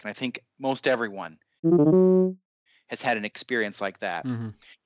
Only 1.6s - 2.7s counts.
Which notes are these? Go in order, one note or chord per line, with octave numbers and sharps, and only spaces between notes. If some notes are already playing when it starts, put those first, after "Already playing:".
E3
F3
D3
D#3
F#3